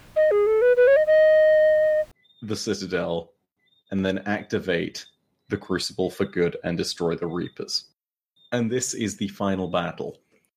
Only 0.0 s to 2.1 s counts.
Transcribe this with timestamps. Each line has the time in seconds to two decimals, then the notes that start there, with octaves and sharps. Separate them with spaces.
0.16 D#5
0.31 G#4
0.47 A4
0.62 B4
0.77 B4
0.87 C#5
0.96 D#5
1.07 D#5